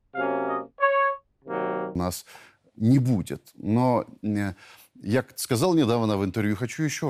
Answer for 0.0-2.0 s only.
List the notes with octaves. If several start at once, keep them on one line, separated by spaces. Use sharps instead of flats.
C3 F#3 A#3 C#4 F5
D#5
C#5
C3 D#3 F#3 A#3